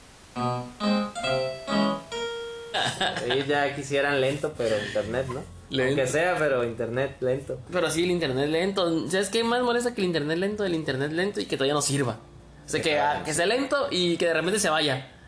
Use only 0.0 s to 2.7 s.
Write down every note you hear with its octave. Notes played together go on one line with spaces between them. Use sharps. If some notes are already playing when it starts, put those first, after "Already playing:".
B2
G#3 C4
F5
C3 E5
E3 G#3 C#4
A#4